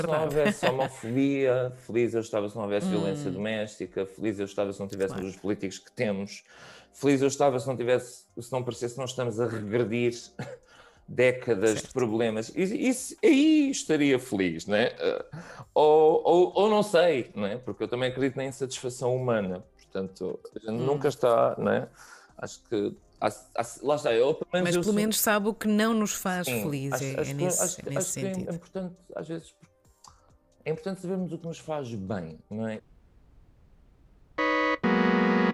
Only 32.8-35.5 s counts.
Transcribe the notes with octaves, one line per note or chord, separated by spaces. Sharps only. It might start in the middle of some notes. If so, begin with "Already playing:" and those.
D#4 B4 C#5
F#3 G#3 A#3 B3